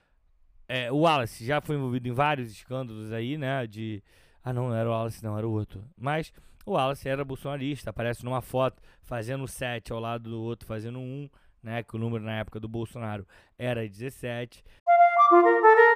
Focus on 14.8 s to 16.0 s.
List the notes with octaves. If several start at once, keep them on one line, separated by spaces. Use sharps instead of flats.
F5
F5
D6
F4
A#4
A4
A#4